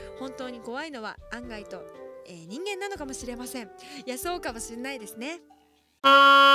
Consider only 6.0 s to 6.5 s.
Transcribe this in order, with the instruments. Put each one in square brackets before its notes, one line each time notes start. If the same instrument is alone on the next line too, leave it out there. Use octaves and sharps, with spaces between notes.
[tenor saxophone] C#4